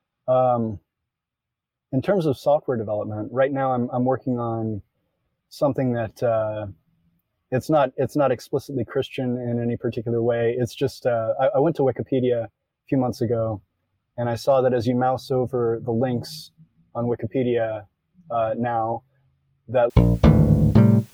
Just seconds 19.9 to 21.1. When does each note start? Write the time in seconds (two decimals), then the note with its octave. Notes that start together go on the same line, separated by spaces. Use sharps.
19.96 A#1
20.23 G#1 D2 A2 E3
20.75 A2 C3 G3